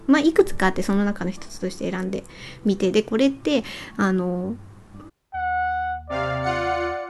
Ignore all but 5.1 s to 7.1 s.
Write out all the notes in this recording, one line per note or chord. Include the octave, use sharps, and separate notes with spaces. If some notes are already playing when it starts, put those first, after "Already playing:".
D#2 F#5
C3 D5 F5
F4 F#5 C#7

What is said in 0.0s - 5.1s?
まあいくつかあってその中の一つとして選んでみてでこれってあの